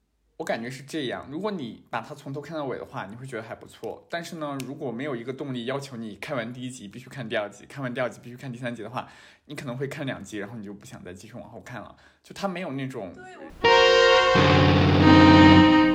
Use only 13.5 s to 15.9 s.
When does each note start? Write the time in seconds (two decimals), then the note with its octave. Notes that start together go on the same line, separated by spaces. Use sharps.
13.65 F#4 A#4 C5
14.35 F#2 D3
15.01 C4 D#4